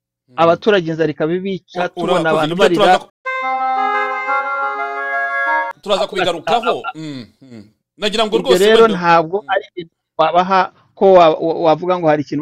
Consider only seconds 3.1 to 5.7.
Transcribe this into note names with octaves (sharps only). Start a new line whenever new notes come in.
C5
C4
C4
G#4
C5
C5
C#4
C#4
G#4
F5
C#5
F5
C#5
D#4